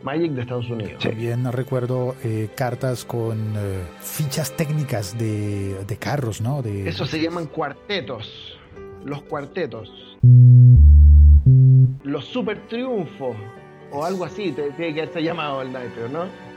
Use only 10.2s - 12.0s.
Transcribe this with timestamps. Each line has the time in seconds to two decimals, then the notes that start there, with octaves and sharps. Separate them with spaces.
10.23 B2
10.76 D2
11.46 C3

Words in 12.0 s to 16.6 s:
Los super triunfos. O algo así, te tiene que haberse llamado el naipe, ¿no?